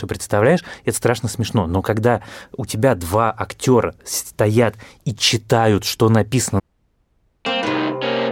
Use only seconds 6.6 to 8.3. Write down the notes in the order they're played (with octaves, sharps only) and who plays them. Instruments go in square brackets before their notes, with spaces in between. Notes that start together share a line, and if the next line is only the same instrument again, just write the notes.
[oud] A#3 [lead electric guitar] C4
[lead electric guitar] A2 D#3 [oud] C3 B4
[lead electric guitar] A#3 C#4